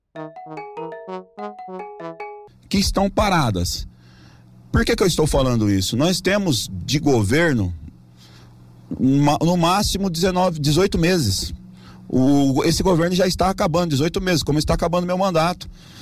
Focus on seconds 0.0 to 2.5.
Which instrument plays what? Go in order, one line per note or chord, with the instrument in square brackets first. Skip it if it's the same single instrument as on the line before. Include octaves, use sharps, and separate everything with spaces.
[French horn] D#3 [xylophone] E5
[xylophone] F#5
[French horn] D#3
[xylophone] G#4 G#5
[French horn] E3 [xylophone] A#4 A#5
[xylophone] E5
[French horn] F#3
[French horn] G#3 [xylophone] F#5
[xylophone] F#5
[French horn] F#3
[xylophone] G#4 G#5
[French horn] E3 [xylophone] E5
[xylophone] G#4 G#5